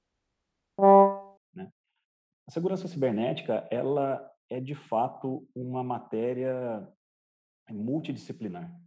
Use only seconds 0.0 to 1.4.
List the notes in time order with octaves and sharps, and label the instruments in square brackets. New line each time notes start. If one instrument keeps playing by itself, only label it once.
[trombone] G3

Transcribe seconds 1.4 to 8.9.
né? A segurança cibernética, ela é de fato uma matéria multidisciplinar.